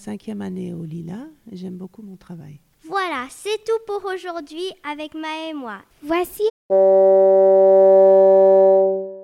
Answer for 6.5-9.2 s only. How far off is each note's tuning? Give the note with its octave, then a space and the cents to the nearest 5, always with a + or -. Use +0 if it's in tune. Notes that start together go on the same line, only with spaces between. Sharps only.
G3 -35